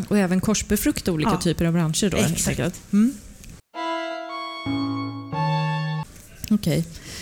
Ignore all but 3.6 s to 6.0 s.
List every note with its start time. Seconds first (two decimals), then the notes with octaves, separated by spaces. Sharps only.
3.75 E4 F5
4.30 C#6
4.66 A2 C#4
5.32 D#3 C#5 A5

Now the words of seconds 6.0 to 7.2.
Okej.